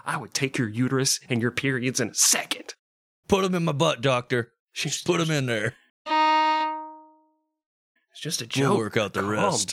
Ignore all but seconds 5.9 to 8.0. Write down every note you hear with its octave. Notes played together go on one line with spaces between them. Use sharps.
D#4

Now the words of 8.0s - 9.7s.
It's just a joke. We'll work out the Calm rest.